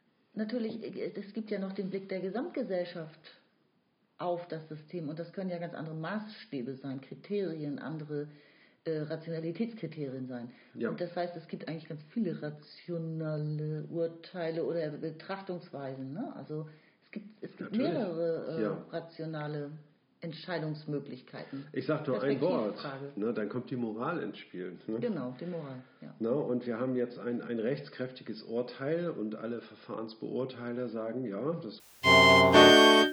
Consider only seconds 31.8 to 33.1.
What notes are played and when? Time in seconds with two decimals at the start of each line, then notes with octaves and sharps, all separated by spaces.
32.05 F#2 C3 C6
32.54 A3 D4 F#4 D#5 C#6 G6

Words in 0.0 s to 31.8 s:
natürlich, äh, es gibt ja noch den Blick der Gesamtgesellschaft auf das System und das können ja ganz andere Maßstäbe sein, Kriterien, andere äh, Rationalitätskriterien sein. Ja. Und das heißt, es gibt eigentlich ganz viele rationale Urteile oder Betrachtungsweisen. Ne? Also es gibt, es gibt mehrere äh, ja. rationale Entscheidungsmöglichkeiten. Ich sage nur ein Wort, ne, dann kommt die Moral ins Spiel. Ne? Genau, die Moral. Ja. Ne, und wir haben jetzt ein, ein rechtskräftiges Urteil und alle Verfahrensbeurteiler sagen, ja, das